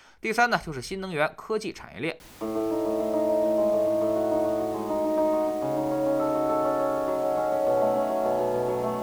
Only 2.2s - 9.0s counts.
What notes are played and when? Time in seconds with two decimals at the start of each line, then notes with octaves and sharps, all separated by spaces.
2.41 A2
2.55 A2
2.71 D#4
2.85 A2
2.99 A2
3.13 D#4
3.29 D#4
3.43 A2
3.58 G#3
3.72 A2
3.87 A2
4.01 A2
4.15 F#4
4.31 D#4
4.45 F#4
4.60 F#4
4.74 G#3
4.89 D#4
5.04 D#4
5.18 D#4
5.33 F#4
5.48 D#4
5.62 C#3
5.76 D#4
5.91 C#4
6.06 C#4
6.20 A4
6.35 F#4
6.49 A4
6.64 C#4
6.79 C#4
6.93 A4
7.07 F#3
7.22 C#4
7.37 C#4
7.52 C#4
7.67 B2
7.81 A3
7.95 C#4
8.09 F#3
8.25 B2
8.39 B2
8.54 B2
8.68 F#3
8.83 A3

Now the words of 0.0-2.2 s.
第三呢，就是新能源科技产业链。